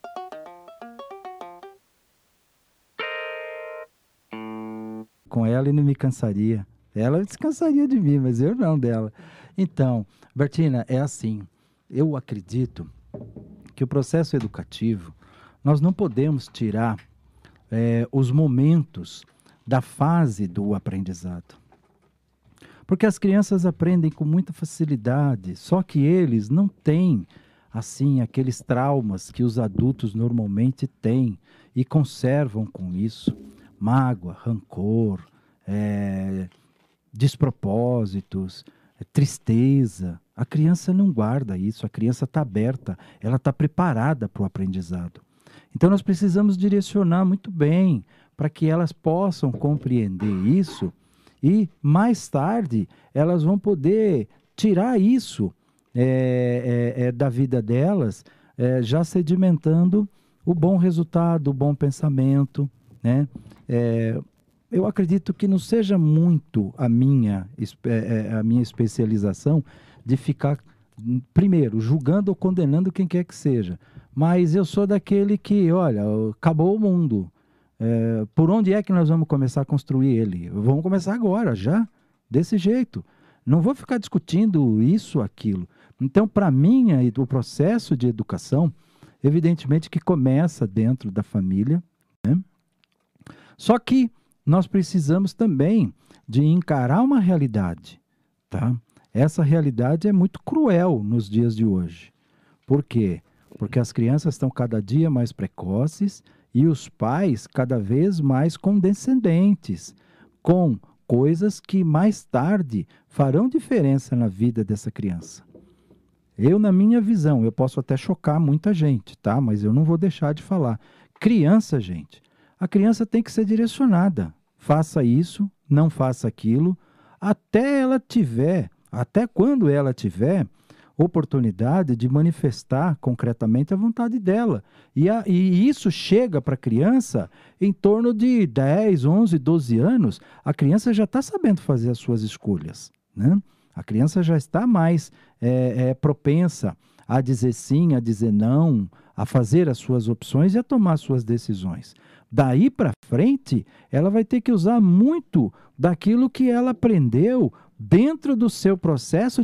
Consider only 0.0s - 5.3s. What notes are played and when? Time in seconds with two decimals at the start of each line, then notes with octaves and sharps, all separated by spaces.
0.04 F5
0.16 F#4
0.32 D#3
0.46 F3
0.68 E5
0.81 A#3
0.99 C#5
1.11 G4
1.25 F#4
1.41 F3
1.63 G4
2.99 A4 A#4 C5 D#5
4.33 A2